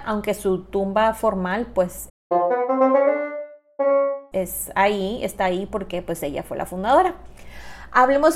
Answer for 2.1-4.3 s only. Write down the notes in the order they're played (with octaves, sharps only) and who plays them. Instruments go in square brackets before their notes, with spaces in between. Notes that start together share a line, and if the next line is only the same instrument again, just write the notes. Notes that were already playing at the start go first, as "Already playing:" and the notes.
[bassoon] F3
B3
C4
C4
C#4
D4
C#4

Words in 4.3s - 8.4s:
es ahí, está ahí porque pues ella fue la fundadora. Hablemos